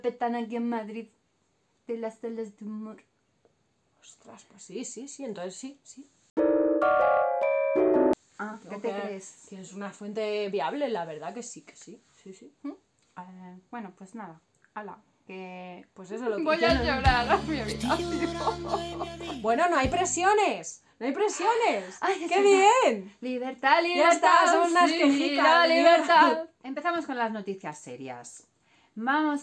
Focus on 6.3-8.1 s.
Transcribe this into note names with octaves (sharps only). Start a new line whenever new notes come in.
D#4 E4 A4 A#4 C5 D5
D5 D#5 F#5 C#6 D6 F6
C5 C#5 F5 G#5
C#5 D#5 B5 D7
D#4 F#4 G4 A4 C#5 E5
C4 E4 F4 D5 D#5 A5